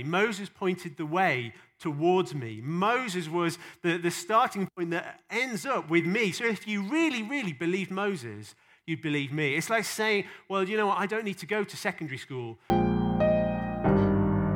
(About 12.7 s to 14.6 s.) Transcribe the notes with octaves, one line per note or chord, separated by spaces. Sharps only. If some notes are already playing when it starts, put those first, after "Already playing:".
Already playing: A#1 A#2 G#3 G5
D#5
G#1 G2 D#3 G3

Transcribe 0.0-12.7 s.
Moses pointed the way towards me. Moses was the, the starting point that ends up with me. So if you really, really believed Moses, you'd believe me. It's like saying, well, you know what, I don't need to go to secondary school